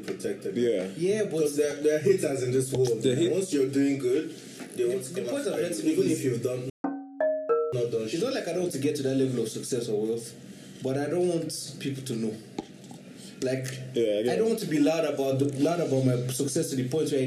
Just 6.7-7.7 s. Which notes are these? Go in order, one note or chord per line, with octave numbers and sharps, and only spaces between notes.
C#4
D#5
A#4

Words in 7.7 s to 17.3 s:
not done It's shit. not like I don't want to get to that level of success or wealth, but I don't want people to know. Like, Yeah, I I don't want to be loud about the, loud about my success to the point where I